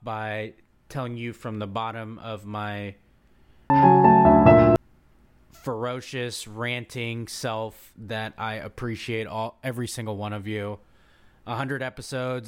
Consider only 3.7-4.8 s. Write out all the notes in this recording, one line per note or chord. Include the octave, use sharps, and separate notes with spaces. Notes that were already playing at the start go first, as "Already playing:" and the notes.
Already playing: C#3 A5
F#3 G#5
A3 A5
D2 E5
A#2 E5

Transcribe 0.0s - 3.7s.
by telling you from the bottom of my